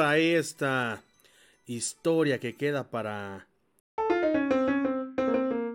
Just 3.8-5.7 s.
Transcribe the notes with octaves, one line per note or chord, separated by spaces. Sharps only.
A4
F4
D#4
C#4
C4
C#4
C4
C4
A#3
C4
A#3